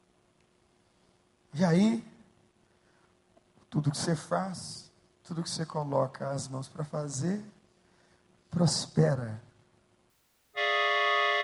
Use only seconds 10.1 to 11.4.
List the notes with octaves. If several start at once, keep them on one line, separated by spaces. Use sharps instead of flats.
G#4 D5 E5 F5 C#6 D#6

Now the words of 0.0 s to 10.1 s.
E aí, tudo que você faz, tudo que você coloca as mãos para fazer, prospera.